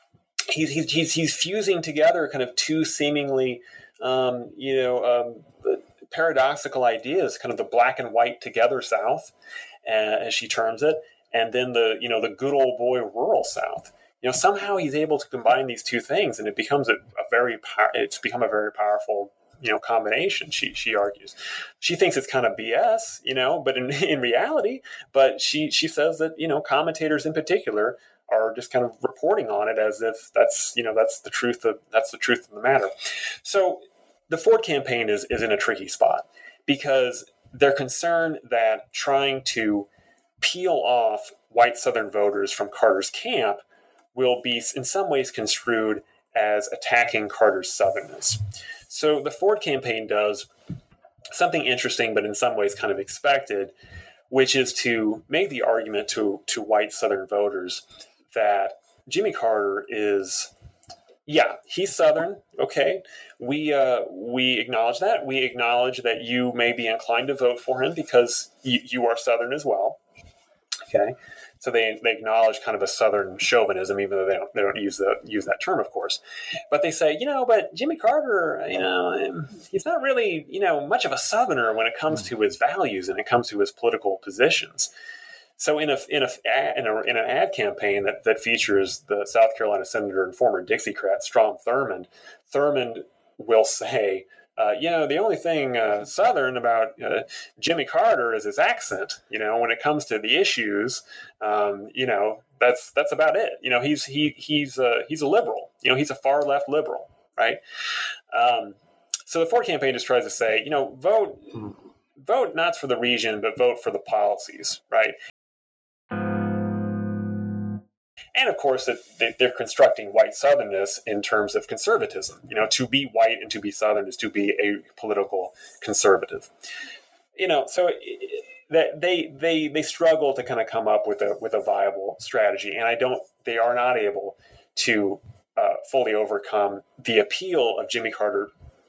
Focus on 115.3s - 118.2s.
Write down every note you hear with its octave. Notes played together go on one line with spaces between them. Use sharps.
G#2 F3 B3